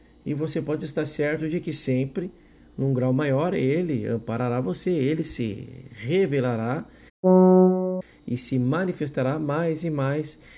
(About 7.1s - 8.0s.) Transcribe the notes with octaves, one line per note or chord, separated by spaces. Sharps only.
F#3